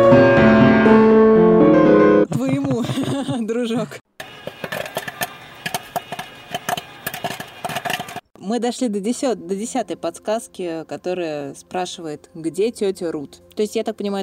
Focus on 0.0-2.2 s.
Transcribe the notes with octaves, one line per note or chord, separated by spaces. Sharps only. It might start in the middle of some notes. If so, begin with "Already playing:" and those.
Already playing: A#2 C#5
C3
D2
C3
A3
A3
F3
D#3 C#5
C5
G#3 B4
C5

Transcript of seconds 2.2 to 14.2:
твоему, дружок. Мы дошли до, десят, до десятой подсказки, которая спрашивает, где тетя Рут. То есть, я так понимаю,